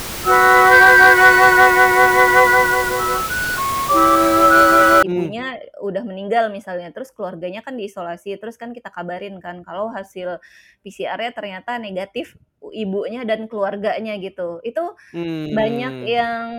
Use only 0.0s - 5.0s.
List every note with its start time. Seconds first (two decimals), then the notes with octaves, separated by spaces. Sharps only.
0.24 F#4 B4 E6
0.70 G6
1.16 F#6
2.06 F#6
2.97 E6
3.28 F#6
3.58 C#6
3.88 E4 G4 C#5 D6
4.19 E6
4.49 F#6
4.79 F#6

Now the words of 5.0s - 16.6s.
ibunya udah meninggal misalnya, terus keluarganya kan diisolasi, terus kan kita kabarin kan kalau hasil PCR-nya ternyata negatif, ibunya dan keluarganya gitu. Itu banyak Mmm. yang